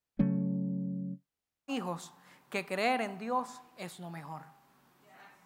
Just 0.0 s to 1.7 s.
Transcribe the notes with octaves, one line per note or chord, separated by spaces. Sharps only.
C#3 F#3 A3 C#4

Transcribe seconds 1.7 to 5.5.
hijos que creer en Dios es lo mejor.